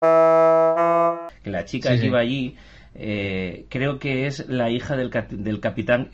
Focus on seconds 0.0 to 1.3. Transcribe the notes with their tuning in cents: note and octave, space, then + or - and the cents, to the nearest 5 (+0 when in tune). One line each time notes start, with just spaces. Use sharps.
E3 -20
E3 +40